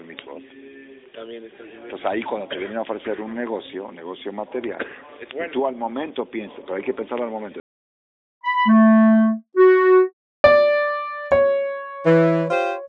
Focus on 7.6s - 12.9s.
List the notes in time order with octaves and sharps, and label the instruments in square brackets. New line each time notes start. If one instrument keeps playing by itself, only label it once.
[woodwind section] B5
A3
F#4
[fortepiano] D5
C#5
[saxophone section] E3
F4 G4 C5